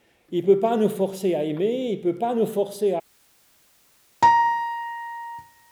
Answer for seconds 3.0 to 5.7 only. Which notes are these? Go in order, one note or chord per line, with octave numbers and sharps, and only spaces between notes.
A#5